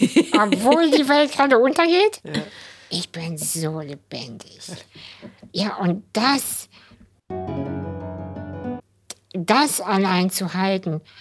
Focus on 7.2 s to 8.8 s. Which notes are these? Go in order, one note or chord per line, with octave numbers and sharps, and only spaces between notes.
F#2 F#4
C#3 E4
C#4
F#2 D4
E3
F#2
C#3
F#2 D4
E3
B3